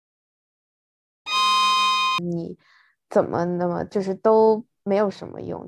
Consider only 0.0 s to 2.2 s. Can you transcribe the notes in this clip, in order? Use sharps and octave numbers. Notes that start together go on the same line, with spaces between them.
C6 D#6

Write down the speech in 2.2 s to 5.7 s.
你怎么那么就是都没有什么用。